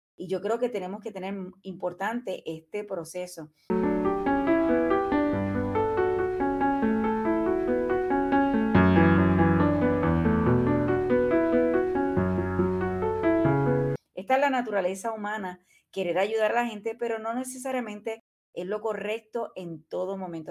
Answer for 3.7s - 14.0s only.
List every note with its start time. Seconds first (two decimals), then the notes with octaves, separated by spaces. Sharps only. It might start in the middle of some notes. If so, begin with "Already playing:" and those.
Already playing: F#3 A3
3.83 D4
4.05 G4
4.26 C#4
4.47 E4
4.69 B3
4.90 G4
5.12 D4
5.33 G2
5.54 B3
5.75 A4
5.97 F#4
6.19 F#4
6.40 C#4
6.61 C#4
6.82 A3
7.04 A4
7.25 E4
7.46 F#4
7.68 B3
7.90 F#4
8.10 C#4
8.32 C#4
8.54 A3
8.75 F#2
8.96 E3
9.18 F#2
9.39 E3
9.60 D4
9.81 B3
10.03 E2
10.25 A3
10.46 B2
10.67 D4
10.88 F#4
11.10 B3
11.31 E4
11.52 B3
11.74 F#4
11.95 C#4
12.17 F#2
12.38 F#3
12.59 F#3
12.81 F#4
13.02 A4
13.23 E4
13.45 C#3
13.66 B3